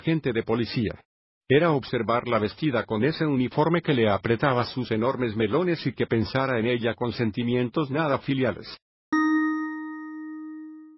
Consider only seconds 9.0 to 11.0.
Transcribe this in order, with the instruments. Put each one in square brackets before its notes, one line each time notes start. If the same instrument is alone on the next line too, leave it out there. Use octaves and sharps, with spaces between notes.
[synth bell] D#4 D#6 A#6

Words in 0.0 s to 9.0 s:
agente de policía. Era observarla vestida con ese uniforme que le apretaba sus enormes melones y que pensara en ella con sentimientos nada filiales.